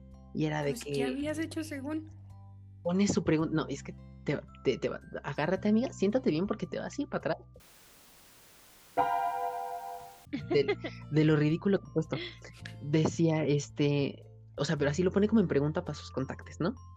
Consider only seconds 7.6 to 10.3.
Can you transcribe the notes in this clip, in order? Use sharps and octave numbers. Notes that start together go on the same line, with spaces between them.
B4 F5 G5 A#5 B5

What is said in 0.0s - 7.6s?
Y era de pues, que. ¿Qué habías hecho según? Pone su pregunta. No, es que te, te, te, agárrate, amiga, siéntate bien porque te vas a ir para atrás